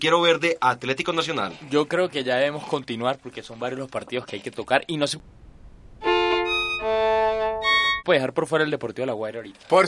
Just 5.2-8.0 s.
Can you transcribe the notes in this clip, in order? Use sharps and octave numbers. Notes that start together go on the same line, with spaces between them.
F4 A4
D#6
A3 A5
C#6 A#6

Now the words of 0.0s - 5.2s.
quiero ver de Atlético Nacional. Yo creo que ya debemos continuar porque son varios los partidos que hay que tocar y no se